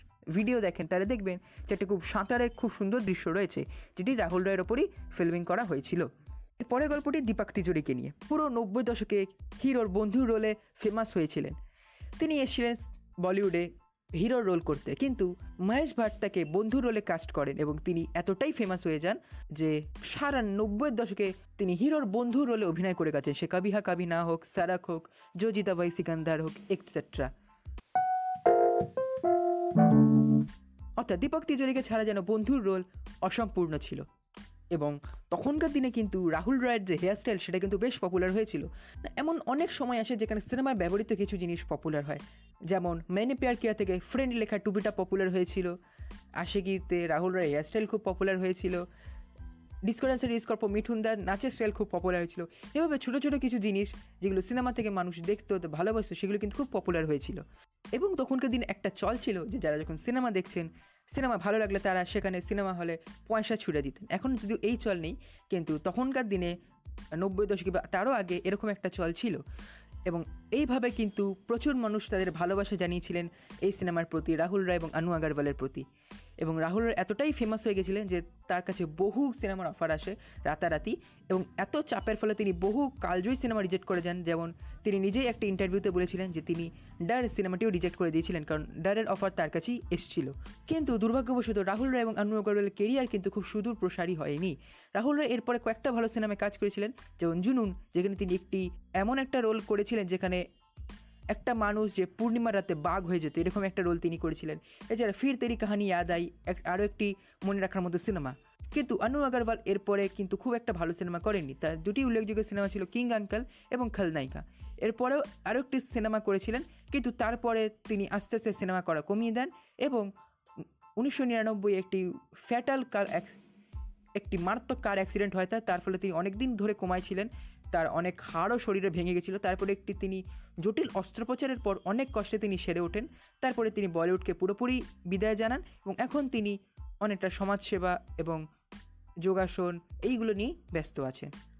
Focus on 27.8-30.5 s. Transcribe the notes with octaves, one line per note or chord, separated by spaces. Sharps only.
F#5
F4 G#4 A#4 C5 E5 F5
C5
F4 E5 F5
E3 A3 D5 F#5
C#3 A3 D4